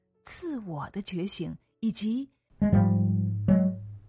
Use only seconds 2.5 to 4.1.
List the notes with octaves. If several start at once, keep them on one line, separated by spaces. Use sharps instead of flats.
G#3
G#2 F3 G3
F#3 G#3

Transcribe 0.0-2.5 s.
自我的觉醒以及